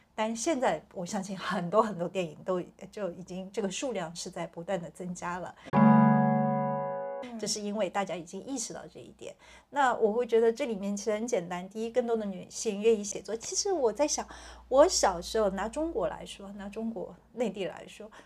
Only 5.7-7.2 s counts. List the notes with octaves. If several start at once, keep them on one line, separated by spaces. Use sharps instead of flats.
D3 G3 A3 B3 G#4 C#5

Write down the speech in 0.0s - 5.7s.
但现在我相信很多很多电影都就已经这个数量是在不断的增加了，